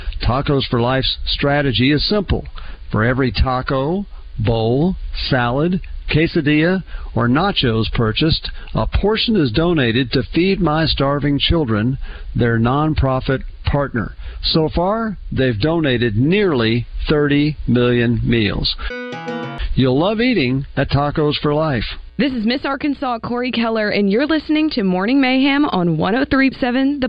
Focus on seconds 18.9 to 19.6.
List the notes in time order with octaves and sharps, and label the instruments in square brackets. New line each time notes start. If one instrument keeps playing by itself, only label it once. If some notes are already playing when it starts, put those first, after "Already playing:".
Already playing: [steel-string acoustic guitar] B3
E3
A#3
C#3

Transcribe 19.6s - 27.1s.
You'll love eating at Tacos for Life. This is Miss Arkansas Cori Keller, and you're listening to Morning Mayhem on 1037 The